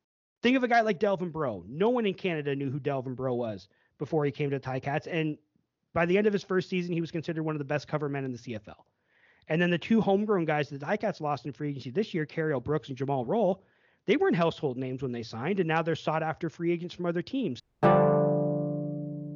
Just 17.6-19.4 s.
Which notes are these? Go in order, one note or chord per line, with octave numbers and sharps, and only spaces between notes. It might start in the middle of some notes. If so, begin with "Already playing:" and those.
D3 F3 G3 D4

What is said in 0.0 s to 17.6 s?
think of a guy like Delvin Breaux. No one in Canada knew who Delvin Breaux was before he came to the Ticats. And by the end of his first season, he was considered one of the best cover men in the CFL. And then the two homegrown guys that the Ticats lost in free agency this year, Cariel Brooks and Jamal Rolle, they weren't household names when they signed, and now they're sought after free agents from other teams.